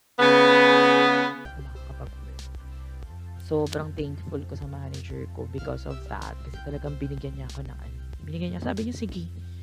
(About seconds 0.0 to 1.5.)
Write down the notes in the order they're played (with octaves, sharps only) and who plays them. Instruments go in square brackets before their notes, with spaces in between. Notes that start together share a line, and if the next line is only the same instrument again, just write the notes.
[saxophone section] C#3 B3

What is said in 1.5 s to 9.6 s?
ako makakapag-work. Sobrang thankful ko sa manager ko because of that. Kasi talagang binigyan niya ako ng ano. Binigyan niya, sabi niya, sige.